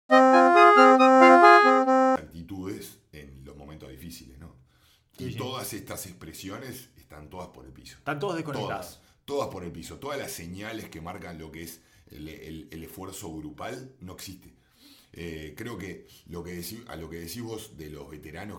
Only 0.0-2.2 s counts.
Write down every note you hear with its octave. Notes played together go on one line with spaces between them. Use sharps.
C4 D#5
F4 G#5
G#4 D#6
C4 F6
C4 D#6
F4 F5
G#4 G#5
C4
C4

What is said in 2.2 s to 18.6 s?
actitudes en los momentos difíciles, ¿no? Sí, y sí. todas estas expresiones están todas por el piso. Están todos desconectados. Todas, todas por el piso. Todas las señales que marcan lo que es el, el- el esfuerzo grupal no existe. Eh, creo que, lo que decí- a lo que decís vos de los veteranos